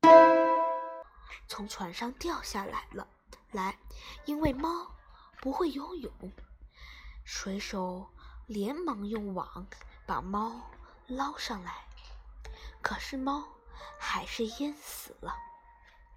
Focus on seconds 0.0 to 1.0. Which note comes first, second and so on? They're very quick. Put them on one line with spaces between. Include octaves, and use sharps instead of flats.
E4 E5 C5